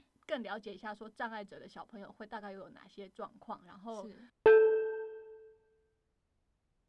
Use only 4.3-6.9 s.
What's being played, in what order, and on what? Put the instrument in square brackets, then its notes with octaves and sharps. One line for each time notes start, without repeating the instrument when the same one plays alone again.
[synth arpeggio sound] A4 G6